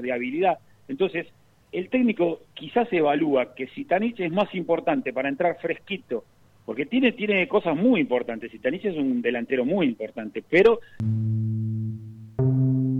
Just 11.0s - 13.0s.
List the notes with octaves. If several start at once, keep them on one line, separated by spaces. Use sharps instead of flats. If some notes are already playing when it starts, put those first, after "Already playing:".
Already playing: A2
C3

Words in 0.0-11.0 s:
de habilidad. Entonces, el técnico quizás evalúa que Sitanich es más importante para entrar fresquito, porque tiene, tiene cosas muy importantes. Sitanich es un delantero muy importante, pero